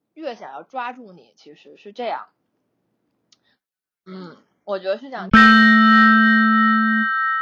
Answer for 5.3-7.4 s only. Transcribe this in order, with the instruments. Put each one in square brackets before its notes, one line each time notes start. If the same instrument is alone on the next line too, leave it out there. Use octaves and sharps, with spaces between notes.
[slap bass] A3 [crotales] E6 G6 A#6